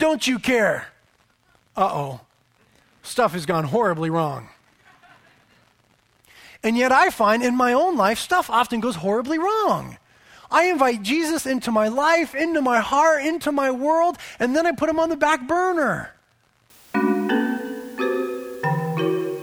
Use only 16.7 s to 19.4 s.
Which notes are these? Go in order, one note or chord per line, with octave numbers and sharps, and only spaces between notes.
G#3 A3 C#4 D4 F#4
A#3 C4 C#4 A4 B4
C4 F#4 G4 B4 C5
D3 E3 G5
E4 F#4 A#4 C#5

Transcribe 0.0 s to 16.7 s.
don't you care? Uh oh. Stuff has gone horribly wrong. And yet I find in my own life, stuff often goes horribly wrong. I invite Jesus into my life, into my heart, into my world, and then I put him on the back burner.